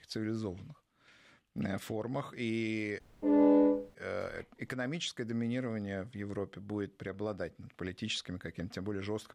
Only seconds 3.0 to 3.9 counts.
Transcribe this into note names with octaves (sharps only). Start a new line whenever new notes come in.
G#3 D4 B4